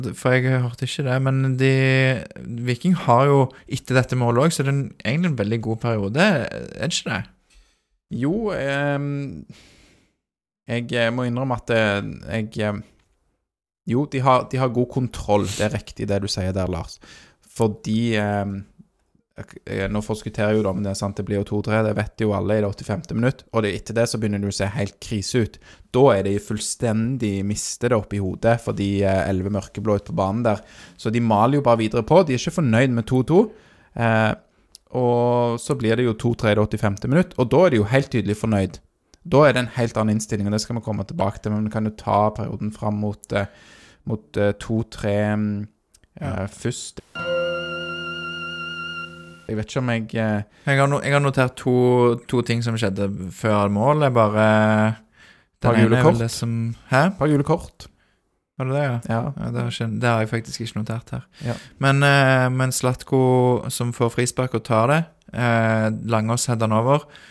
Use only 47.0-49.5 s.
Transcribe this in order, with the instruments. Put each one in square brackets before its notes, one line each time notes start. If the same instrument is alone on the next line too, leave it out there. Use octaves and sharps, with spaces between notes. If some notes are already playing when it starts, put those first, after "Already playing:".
[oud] E2 F3 [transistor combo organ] F6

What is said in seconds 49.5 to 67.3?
Jeg vet ikke om jeg eh, Jeg har, no, jeg har notert to, to ting som skjedde før mål. Jeg bare Par Den ene er vel det som Hæ? Par gule kort. Var det det, ja? Ja. Ja, det, har, ikke, det har jeg faktisk ikke notert her. Ja. Men, eh, men Slatko som får frispark og tar det eh, Langås header han over